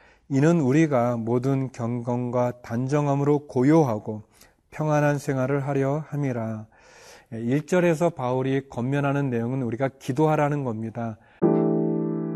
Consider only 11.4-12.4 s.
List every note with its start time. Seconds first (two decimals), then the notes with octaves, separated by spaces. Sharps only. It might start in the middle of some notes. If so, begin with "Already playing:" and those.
11.42 E3 A3 D4 G4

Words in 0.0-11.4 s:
이는 우리가 모든 경건과 단정함으로 고요하고 평안한 생활을 하려 함이라. 1절에서 바울이 건면하는 내용은 우리가 기도하라는 겁니다.